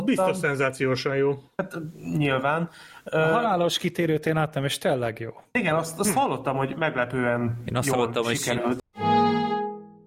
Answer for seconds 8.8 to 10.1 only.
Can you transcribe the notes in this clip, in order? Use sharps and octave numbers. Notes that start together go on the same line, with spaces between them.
G#2 E3 A#3 G#4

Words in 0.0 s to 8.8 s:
Biztos szenzációsan jó. Hát, nyilván. A halálos kitérőt én láttam, és tényleg jó. igen, azt, azt hallottam, hogy meglepően Én azt jól hallottam, hogy sikerült.